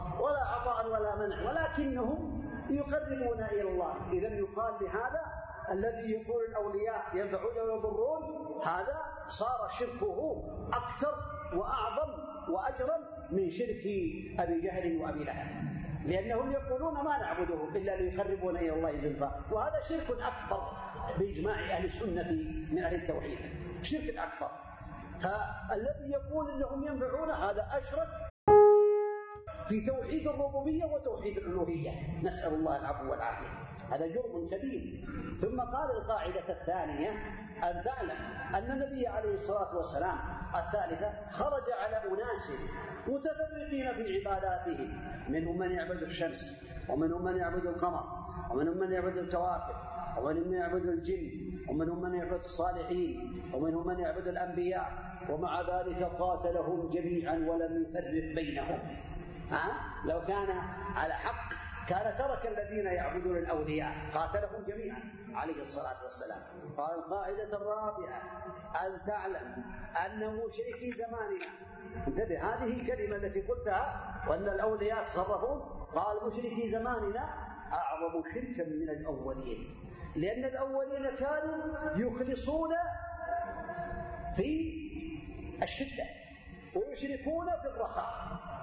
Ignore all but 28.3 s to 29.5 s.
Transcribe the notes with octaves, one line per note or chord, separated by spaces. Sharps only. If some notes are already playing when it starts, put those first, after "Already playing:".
G#4